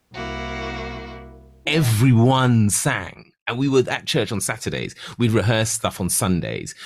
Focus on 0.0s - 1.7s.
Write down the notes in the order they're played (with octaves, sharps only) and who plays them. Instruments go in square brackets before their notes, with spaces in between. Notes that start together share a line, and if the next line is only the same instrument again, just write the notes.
[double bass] C2 [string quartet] A#3 E4 F#4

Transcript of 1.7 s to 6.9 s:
everyone sang and we were at church on Saturdays. We'd rehearse stuff on Sundays.